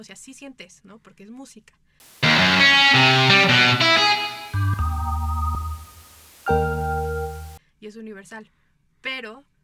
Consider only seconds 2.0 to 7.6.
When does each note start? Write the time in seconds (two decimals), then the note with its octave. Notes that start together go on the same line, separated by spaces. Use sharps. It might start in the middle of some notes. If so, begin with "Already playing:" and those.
2.24 D#2
2.39 F#2
2.60 C#4
2.94 C3
3.30 G3
3.49 B2
3.81 E4
3.98 G#4
4.54 G2
4.79 D#2
6.46 D#2 A#4 G5 F6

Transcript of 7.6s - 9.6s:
y es universal, pero